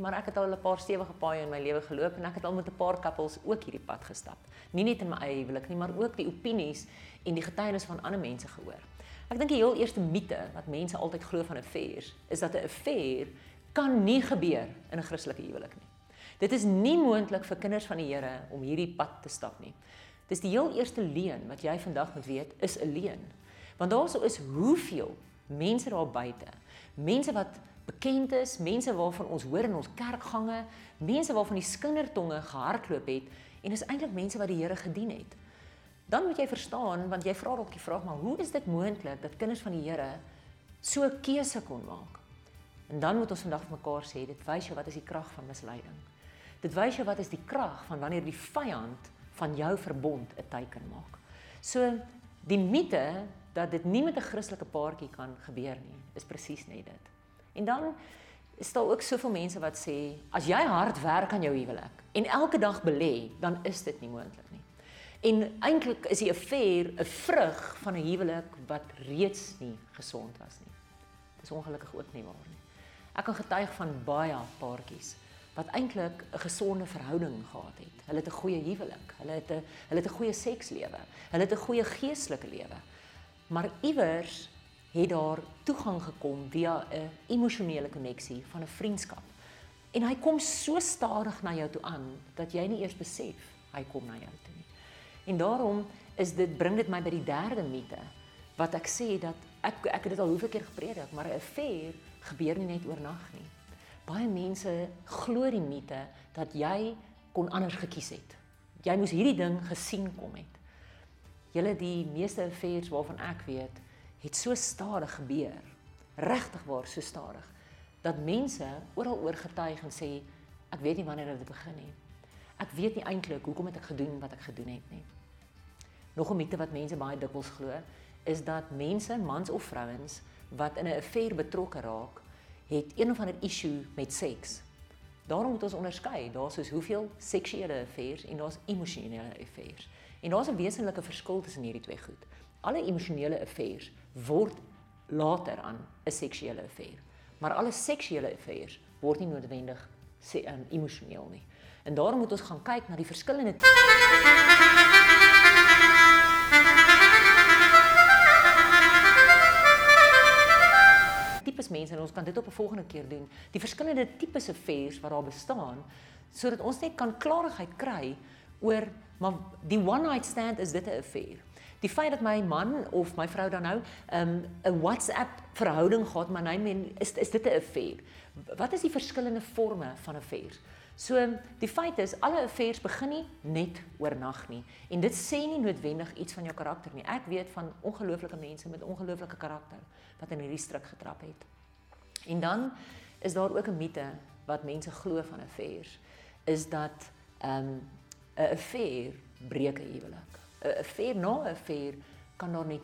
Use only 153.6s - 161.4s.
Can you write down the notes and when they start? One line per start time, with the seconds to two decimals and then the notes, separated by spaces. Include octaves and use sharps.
153.64 C5
153.76 B4
153.88 A4
154.00 B4
154.12 E4
154.25 D4
154.36 E4
154.48 F4
154.61 E4
154.76 F4
154.93 G4
155.09 E4
155.20 G4
155.33 G4
155.44 F4
155.56 F4
155.68 E4
155.81 E4
155.93 E4
156.52 D4
156.65 E4
156.77 E4
156.88 F4
157.00 G4
157.12 A4
157.24 G4
157.37 F4
157.48 E4
157.60 F4
157.73 E5
157.97 F5
158.08 G5
158.20 F5
158.27 D5
158.32 E5
158.44 F4
158.57 E4
158.71 F4
158.81 E4
158.93 F4
159.04 G4
159.17 C5
159.28 F5
159.41 E5
159.64 D5
159.88 D5
159.96 E5
160.01 D5
160.13 C5
160.24 D5
160.37 D5
160.49 E5
160.61 F5
160.73 G5